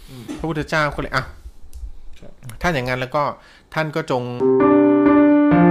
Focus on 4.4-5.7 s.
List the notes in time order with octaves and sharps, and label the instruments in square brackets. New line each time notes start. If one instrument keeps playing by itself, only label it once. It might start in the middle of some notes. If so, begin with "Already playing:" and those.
Already playing: [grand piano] C3
D4
D4
F3